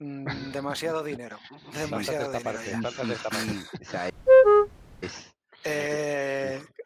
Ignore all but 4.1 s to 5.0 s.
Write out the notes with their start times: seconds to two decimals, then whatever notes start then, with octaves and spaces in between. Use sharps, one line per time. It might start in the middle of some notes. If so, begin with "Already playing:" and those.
4.27 C5
4.44 G#4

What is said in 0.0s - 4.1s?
Mm, demasiado dinero. Demasiado dinero. parte, parte.